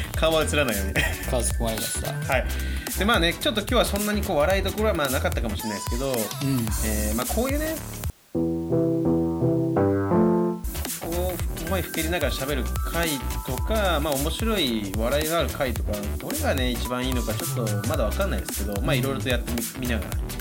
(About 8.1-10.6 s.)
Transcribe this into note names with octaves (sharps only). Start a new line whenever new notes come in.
E2
C3 E3
E2
C3 E3
G2
F3 A3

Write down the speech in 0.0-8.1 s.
顔は写らないように。かしこまりました。はい。でまあねちょっと今日はそんなにこう笑いどころはまあなかったかもしれないですけど、うん。えーまあ、こういうね